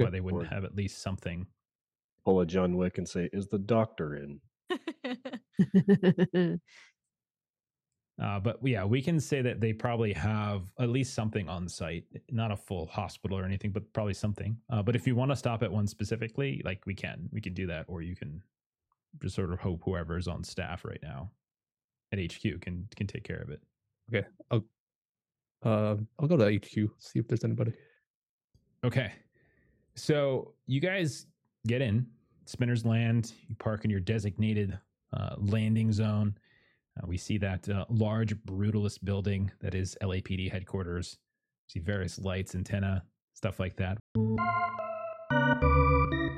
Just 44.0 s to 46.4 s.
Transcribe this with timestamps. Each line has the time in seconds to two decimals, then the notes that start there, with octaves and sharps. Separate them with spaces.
44.15 A2 A3
44.38 F5 C6
44.79 E5
45.30 C#3 B3 D5 A#5 F#6
45.62 D2 C#3 B4 D6
46.12 C#3 E4 A#6